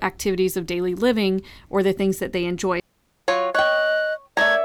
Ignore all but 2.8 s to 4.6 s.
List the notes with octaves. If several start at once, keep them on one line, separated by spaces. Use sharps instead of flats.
F#3 F4 C#5
C#5 D#5 G5 F#6
A3 C#5 D5 E5 A#5 G#6